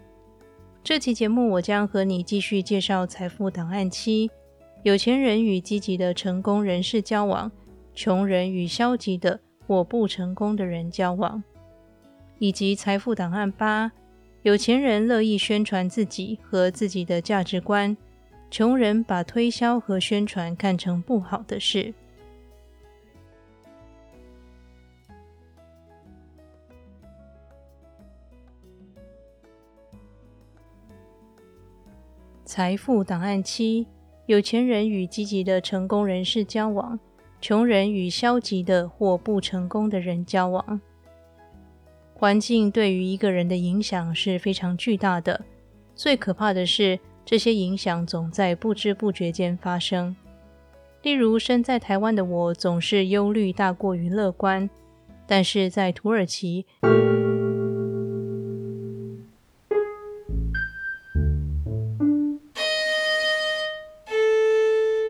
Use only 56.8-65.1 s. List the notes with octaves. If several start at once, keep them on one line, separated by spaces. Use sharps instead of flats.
A#2 A3 G4 C#6 F6
G#4
A1
G6
D2
A2
D4
D#5
A4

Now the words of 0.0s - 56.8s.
这期节目我将和你继续介绍财富档案七：有钱人与积极的成功人士交往，穷人与消极的或不成功的人交往，以及财富档案八：有钱人乐意宣传自己和自己的价值观，穷人把推销和宣传看成不好的事。财富档案七：有钱人与积极的成功人士交往，穷人与消极的或不成功的人交往。环境对于一个人的影响是非常巨大的，最可怕的是这些影响总在不知不觉间发生。例如，身在台湾的我总是忧虑大过于乐观，但是在土耳其，